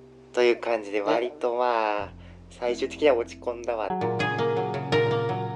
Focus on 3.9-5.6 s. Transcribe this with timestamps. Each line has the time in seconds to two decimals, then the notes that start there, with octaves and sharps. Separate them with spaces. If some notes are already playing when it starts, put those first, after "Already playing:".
Already playing: F#3 G#4
4.01 A#2
4.19 C#3 G#4
4.38 A#3
4.57 F#3
4.74 C#3
4.92 A#2 A#4
5.11 A#3
5.29 F#3